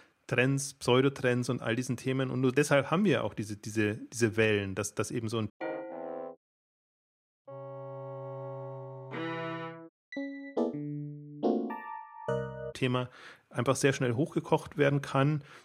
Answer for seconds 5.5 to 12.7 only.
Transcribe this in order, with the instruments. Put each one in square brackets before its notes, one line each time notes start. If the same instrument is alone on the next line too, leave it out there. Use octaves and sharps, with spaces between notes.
[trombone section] C#2 D#3 [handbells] E4 C5 F#5
[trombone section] E2 C4
[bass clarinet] C3 [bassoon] C#4
[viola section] E3
[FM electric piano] C#4 B6
A#3 B3 E4 G#4 A4 D5
D3
A3 A#3 C4 D4 F4 F#4
A5 A#5 D6
C2 A#4 D5 D#5 F#6